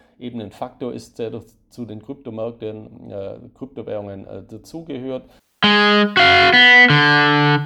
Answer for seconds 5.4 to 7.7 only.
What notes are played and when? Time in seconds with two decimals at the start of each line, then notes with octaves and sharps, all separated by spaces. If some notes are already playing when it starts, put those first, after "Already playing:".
5.64 G#3
6.17 F#4 F5
6.53 B3
6.90 D3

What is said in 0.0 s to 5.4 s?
eben ein Faktor ist, der zu den Kryptomärkten, äh, Kryptowährungen äh, dazugehört.